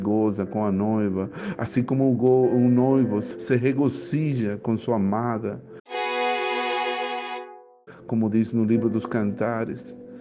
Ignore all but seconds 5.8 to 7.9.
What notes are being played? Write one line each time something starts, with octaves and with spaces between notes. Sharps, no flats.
B3 F#4 G#4 B4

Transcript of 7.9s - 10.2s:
como diz no livro dos Cantares.